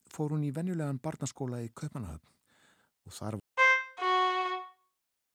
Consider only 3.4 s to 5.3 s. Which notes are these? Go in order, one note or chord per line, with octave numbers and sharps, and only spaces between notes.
C5
F#4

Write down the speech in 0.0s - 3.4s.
fór hún í venjulegan barnaskóla í Kaupanahöfn og þar